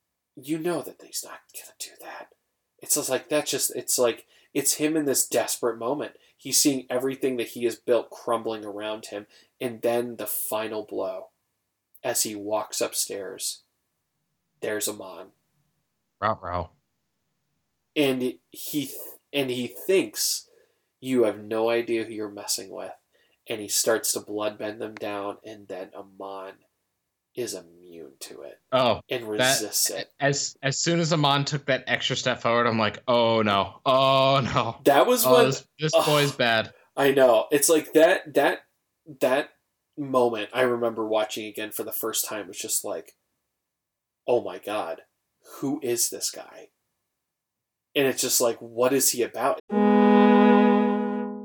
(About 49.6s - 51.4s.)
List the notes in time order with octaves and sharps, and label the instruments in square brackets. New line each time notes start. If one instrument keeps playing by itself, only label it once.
[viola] G#3 B3